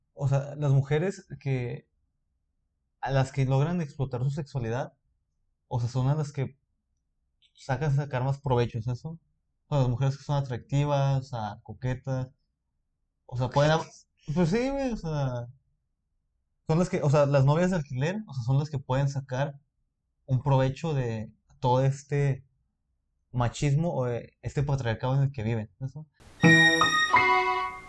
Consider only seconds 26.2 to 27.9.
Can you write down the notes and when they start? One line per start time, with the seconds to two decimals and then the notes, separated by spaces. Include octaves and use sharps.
26.43 E3 A#6 D7
26.81 D#6
27.13 F#4 B5 C7